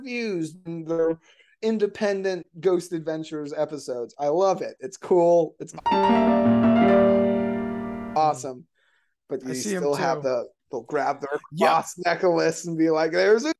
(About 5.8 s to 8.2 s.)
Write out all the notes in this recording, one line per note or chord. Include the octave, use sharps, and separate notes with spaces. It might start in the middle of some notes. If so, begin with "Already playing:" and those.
A#5
G3 A5
A#5
A#3
E5
A#3 D5
A#2
A#2 E5
F5
G3
D5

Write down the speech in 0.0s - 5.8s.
views and they're independent Ghost Adventures episodes. I love it. It's cool. It's Mhm.